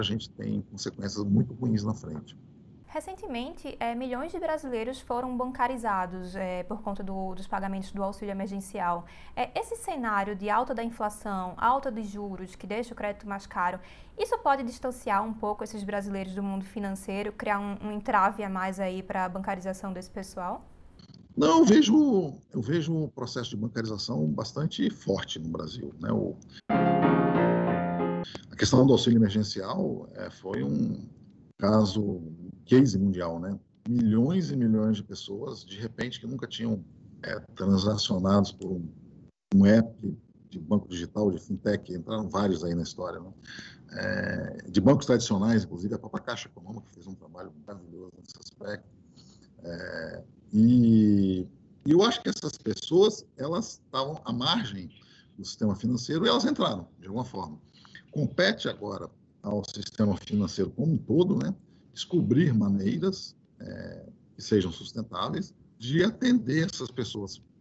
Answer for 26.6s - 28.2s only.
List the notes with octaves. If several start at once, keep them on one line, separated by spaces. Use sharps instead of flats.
C#2 C#3 F3 F5
F5
D#2 C#3 F3 D#4
F4
A#1 A#2 F3
F2 F3 F4
F3 G#4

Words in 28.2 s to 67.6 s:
a questão do auxílio emergencial é, foi um caso, case mundial, né? Milhões e milhões de pessoas, de repente, que nunca tinham é, transacionados por um, um app de banco digital, de fintech, entraram vários aí na história, né? é, de bancos tradicionais, inclusive a própria Caixa Econômica fez um trabalho maravilhoso nesse aspecto. É, e, e, eu acho que essas pessoas, elas estavam à margem do sistema financeiro e elas entraram, de alguma forma. Compete agora ao sistema financeiro como um todo, né, descobrir maneiras é, que sejam sustentáveis de atender essas pessoas.